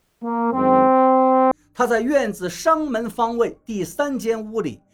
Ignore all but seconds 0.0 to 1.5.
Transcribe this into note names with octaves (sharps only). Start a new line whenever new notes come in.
A#3
F#2 D#3 G#3 C4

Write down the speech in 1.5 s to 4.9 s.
他在院子商门方位第三间屋里。